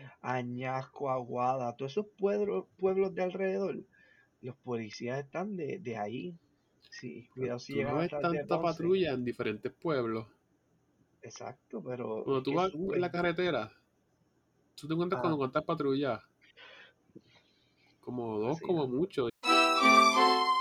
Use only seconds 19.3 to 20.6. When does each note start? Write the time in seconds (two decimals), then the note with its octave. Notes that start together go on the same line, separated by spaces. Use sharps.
19.45 B3 E4 G4 E6
19.80 A3 C4 G4 D6
20.16 C4 F#4 A4 C6